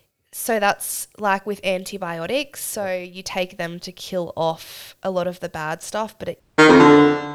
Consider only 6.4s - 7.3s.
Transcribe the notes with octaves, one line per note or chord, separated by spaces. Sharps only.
D#3
F2
D3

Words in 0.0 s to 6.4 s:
So that's like with antibiotics. So you take them to kill off a lot of the bad stuff, but it